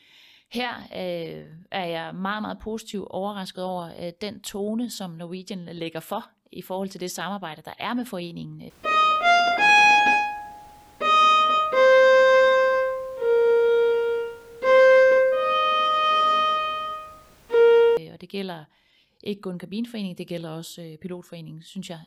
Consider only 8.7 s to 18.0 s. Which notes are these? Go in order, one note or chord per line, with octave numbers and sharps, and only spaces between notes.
D#5
F5
G#5
D#5
C5
A#4
C5
D#5
A#4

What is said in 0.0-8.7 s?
her øh, er jeg meget, meget positivt overrasket over øh, den tone, som Norwegian lægger for i forhold til det samarbejde, der er med foreningen.